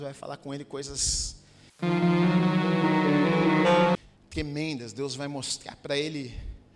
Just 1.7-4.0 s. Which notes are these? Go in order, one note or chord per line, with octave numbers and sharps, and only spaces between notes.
D#3 F3
F3
F#3
F#3
E3
D#3
D3
E3
D#3
F3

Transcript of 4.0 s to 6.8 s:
tremendas. Deus vai mostrar para ele